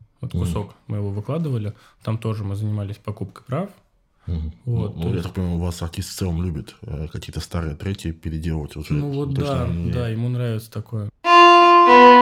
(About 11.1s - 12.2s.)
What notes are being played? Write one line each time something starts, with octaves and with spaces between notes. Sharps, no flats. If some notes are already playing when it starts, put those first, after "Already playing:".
F4
B3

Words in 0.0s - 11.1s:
Вот кусок mm. мы его выкладывали. Там тоже мы занимались покупкой прав. Угу. Вот, ну, я есть... так понимаю, у вас артист в целом любит э, какие-то старые треки переделывать уже. Ну вот да, не... да, ему нравится такое.